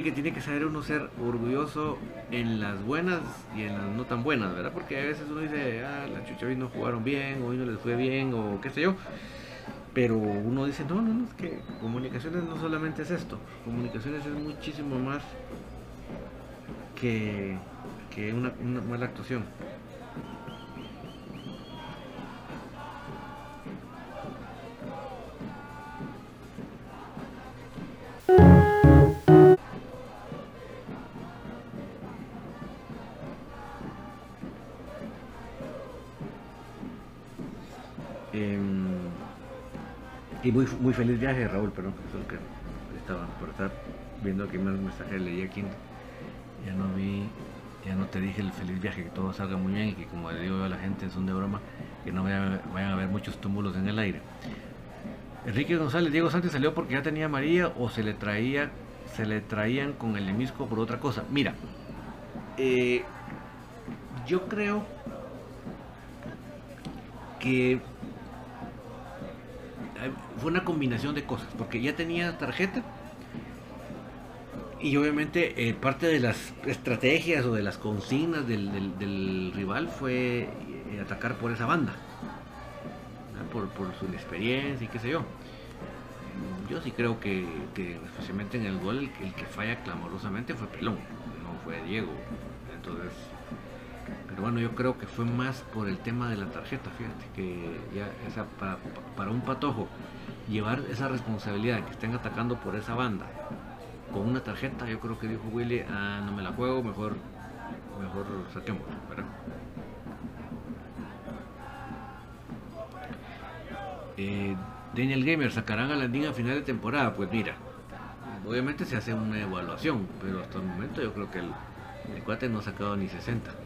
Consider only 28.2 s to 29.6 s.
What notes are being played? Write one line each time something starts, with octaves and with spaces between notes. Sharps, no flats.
F#4
F2 C#3 G#4
D#2 C#3
D#3 F#4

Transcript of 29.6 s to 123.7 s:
Em, y muy, muy feliz viaje, Raúl, perdón, que estaba por estar viendo que más mensajes leí aquí. Ya no vi, ya no te dije el feliz viaje, que todo salga muy bien y que como le digo a la gente, son de broma, que no vayan, a haber muchos túmulos en el aire. Enrique González, Diego Sánchez salió porque ya tenía María o se le traía, se le traían con el emisco por otra cosa. Mira, eh, yo creo que fue una combinación de cosas, porque ya tenía tarjeta y obviamente eh, parte de las estrategias o de las consignas del, rival fue eh, atacar por esa banda, por, su inexperiencia y qué sé yo. Yo sí creo que, especialmente en el gol el, que falla clamorosamente fue Pelón, no fue Diego. Entonces pero bueno, yo creo que fue más por el tema de la tarjeta, fíjate, que ya esa, para, un patojo llevar esa responsabilidad que estén atacando por esa banda con una tarjeta, yo creo que dijo Willy, ah, no me la juego, mejor, mejor saquemos, ¿verdad? Eh, Daniel Gamer, ¿sacarán a la a final de temporada? Pues mira, obviamente se hace una evaluación, pero hasta el momento yo creo que el, el cuate no ha sacado ni 60